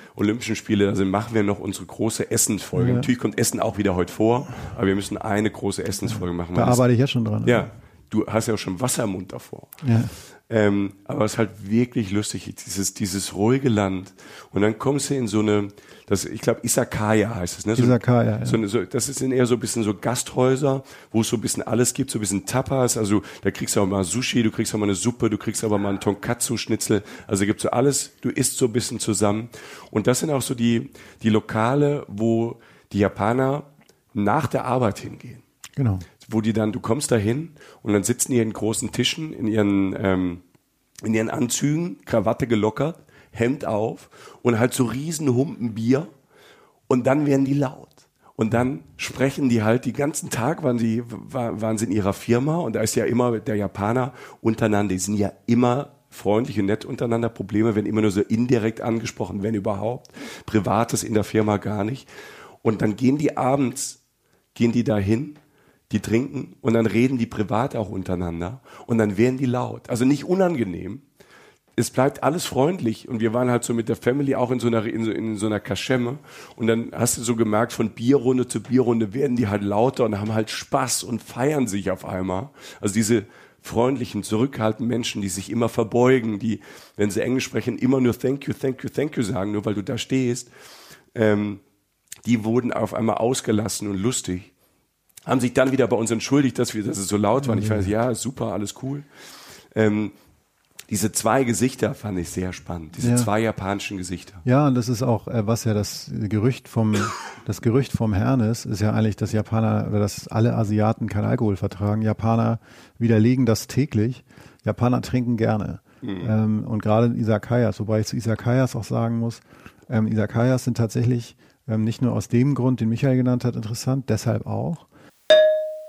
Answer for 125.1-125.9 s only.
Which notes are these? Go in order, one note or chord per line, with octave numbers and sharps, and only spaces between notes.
D#5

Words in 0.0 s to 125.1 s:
Olympischen Spiele da sind, machen wir noch unsere große Essensfolge. Ja. Natürlich kommt Essen auch wieder heute vor, aber wir müssen eine große Essensfolge machen. Da arbeite ich jetzt schon dran. Ja, du hast ja auch schon Wasser im Mund davor. Ja. Ähm, aber es ist halt wirklich lustig, dieses, dieses ruhige Land. Und dann kommst du in so eine, das, ich glaube, Isakaya heißt es, ne? So, Isakaya, ja. So, so, das sind eher so ein bisschen so Gasthäuser, wo es so ein bisschen alles gibt, so ein bisschen Tapas. Also da kriegst du auch mal Sushi, du kriegst auch mal eine Suppe, du kriegst aber mal einen Tonkatsu-Schnitzel. Also gibt so alles, du isst so ein bisschen zusammen. Und das sind auch so die, die Lokale, wo die Japaner nach der Arbeit hingehen. Genau wo die dann, du kommst da hin und dann sitzen die in großen Tischen in ihren, ähm, in ihren Anzügen, Krawatte gelockert, Hemd auf und halt so riesen Humpen Bier und dann werden die laut. Und dann sprechen die halt, die ganzen Tag waren sie, waren sie in ihrer Firma und da ist ja immer der Japaner untereinander, die sind ja immer freundlich und nett untereinander. Probleme werden immer nur so indirekt angesprochen, wenn überhaupt. Privates in der Firma gar nicht. Und dann gehen die abends, gehen die dahin die trinken und dann reden die privat auch untereinander und dann werden die laut. Also nicht unangenehm. Es bleibt alles freundlich und wir waren halt so mit der Family auch in so einer, in so, in so einer Kaschemme und dann hast du so gemerkt, von Bierrunde zu Bierrunde werden die halt lauter und haben halt Spaß und feiern sich auf einmal. Also diese freundlichen, zurückhaltenden Menschen, die sich immer verbeugen, die, wenn sie Englisch sprechen, immer nur Thank you, thank you, thank you sagen, nur weil du da stehst, ähm, die wurden auf einmal ausgelassen und lustig haben sich dann wieder bei uns entschuldigt, dass wir, dass es so laut war. Und ich weiß, ja, super, alles cool. Ähm, diese zwei Gesichter fand ich sehr spannend. Diese ja. zwei japanischen Gesichter. Ja, und das ist auch, äh, was ja das Gerücht vom, das Gerücht vom Herrn ist, ist ja eigentlich, dass Japaner oder dass alle Asiaten kein Alkohol vertragen. Japaner widerlegen das täglich. Japaner trinken gerne. Mhm. Ähm, und gerade in Isakayas, wobei ich zu Isakayas auch sagen muss, ähm, Isakayas sind tatsächlich ähm, nicht nur aus dem Grund, den Michael genannt hat, interessant, deshalb auch,